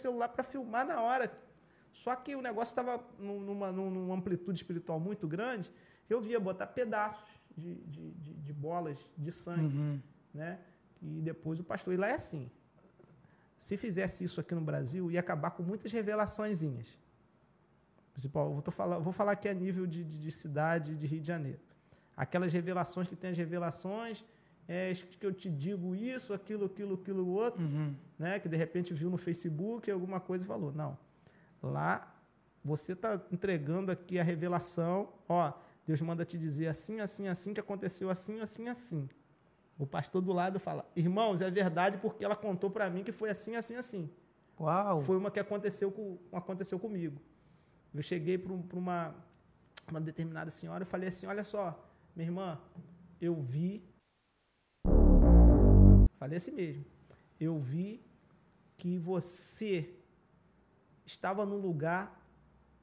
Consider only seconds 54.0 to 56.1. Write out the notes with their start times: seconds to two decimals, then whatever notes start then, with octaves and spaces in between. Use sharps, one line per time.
54.85 D1
55.21 A#1
55.48 G1